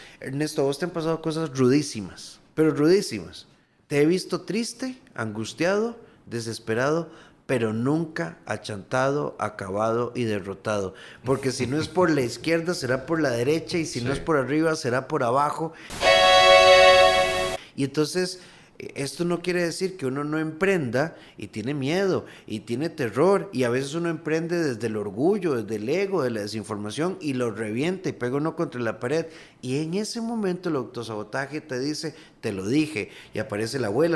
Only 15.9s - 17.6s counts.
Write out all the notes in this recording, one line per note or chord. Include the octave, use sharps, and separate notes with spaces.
F#4 C#5 E5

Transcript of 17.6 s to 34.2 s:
Y entonces, eh, esto no quiere decir que uno no emprenda y tiene miedo y tiene terror, y a veces uno emprende desde el orgullo, desde el ego, de la desinformación, y lo revienta y pega uno contra la pared. Y en ese momento el autosabotaje te dice, te lo dije, y aparece la abuela,